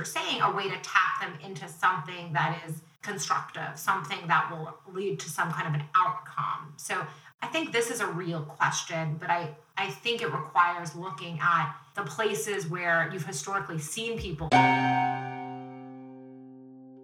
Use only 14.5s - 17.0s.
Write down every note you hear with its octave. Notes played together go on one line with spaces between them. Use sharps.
C3 F#5 G5 A#5